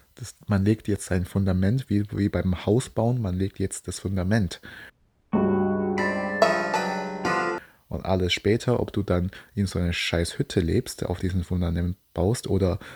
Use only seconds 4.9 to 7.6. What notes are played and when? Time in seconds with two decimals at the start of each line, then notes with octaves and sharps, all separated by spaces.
5.33 C#2 G2 F#4
5.98 C4 D5 B5
6.42 F3 D#4 C#5 E5
6.74 F#3 B4 G5 A5
7.25 D3 F3 B3 F4 A4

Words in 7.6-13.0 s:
Und alles später, ob du dann in so einer scheiß Hütte lebst, auf diesem Fundament baust oder